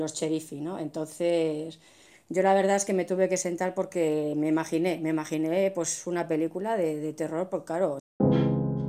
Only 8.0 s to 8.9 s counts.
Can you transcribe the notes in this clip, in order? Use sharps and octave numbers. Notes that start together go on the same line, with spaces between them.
C#2 C#3 E3 G#3 C4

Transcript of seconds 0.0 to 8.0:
los Cherifi, ¿no? Entonces, yo la verdad es que me tuve que sentar porque me imaginé, me imaginé pues una película de, de terror, porque claro,